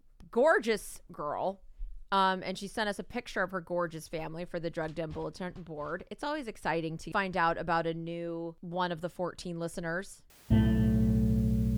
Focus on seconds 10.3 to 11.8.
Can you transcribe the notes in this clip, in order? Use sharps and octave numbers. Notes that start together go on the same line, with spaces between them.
B1 A2 A3